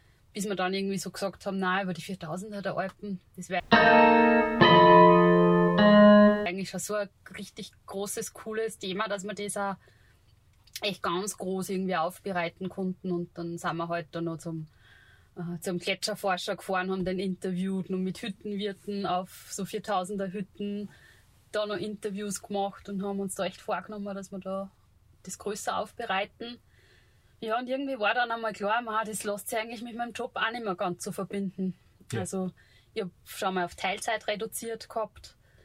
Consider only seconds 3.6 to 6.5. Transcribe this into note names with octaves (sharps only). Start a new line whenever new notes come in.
A#3 D#4 A4 G6
F3 A4 D#5 B5
G#3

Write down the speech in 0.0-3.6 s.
bis wir dann irgendwie so gesagt haben, na über die 4000er der Alpen, das wäre